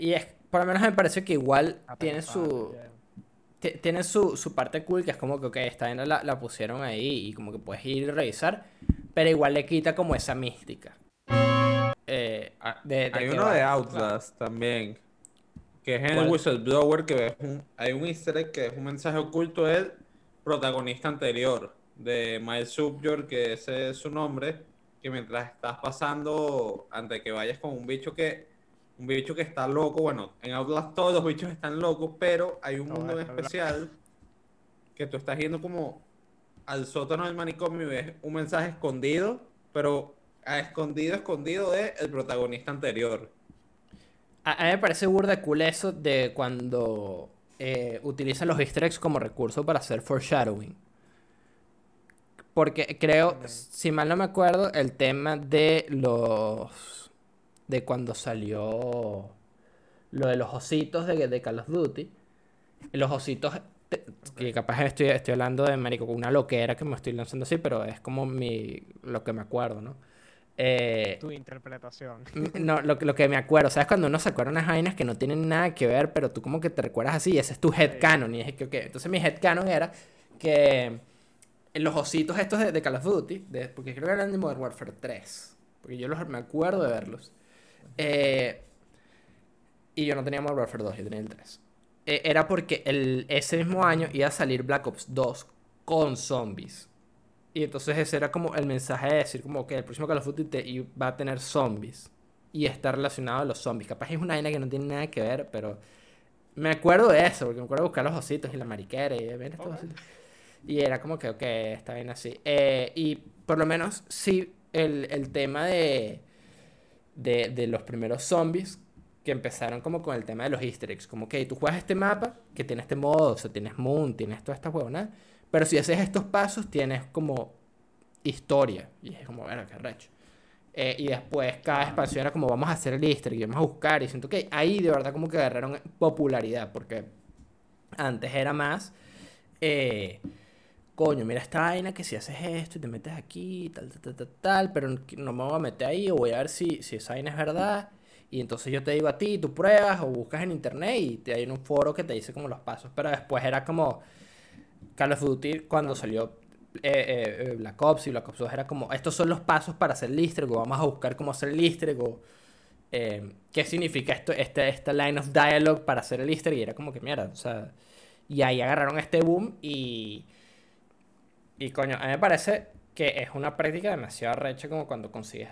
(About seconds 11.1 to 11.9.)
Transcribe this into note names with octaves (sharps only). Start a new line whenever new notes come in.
A#2 C4 C#5